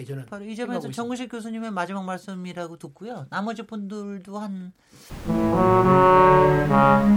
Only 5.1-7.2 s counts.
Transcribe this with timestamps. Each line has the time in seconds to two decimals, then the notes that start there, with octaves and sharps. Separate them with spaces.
5.26 A2 E3
5.54 A#2 F#3
5.83 C#3 F#3
6.12 D3
6.68 C#3 G#3